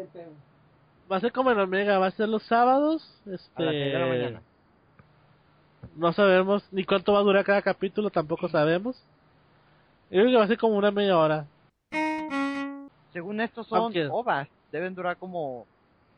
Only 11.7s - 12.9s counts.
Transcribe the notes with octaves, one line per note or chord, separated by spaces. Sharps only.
D#4
C#4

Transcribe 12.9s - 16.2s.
Según esto son Aunque- ovas. Deben durar como